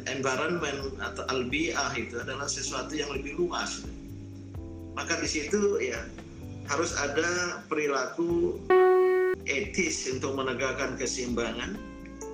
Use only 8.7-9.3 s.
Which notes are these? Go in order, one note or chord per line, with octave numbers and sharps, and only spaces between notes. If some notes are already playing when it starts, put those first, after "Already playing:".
Already playing: F#4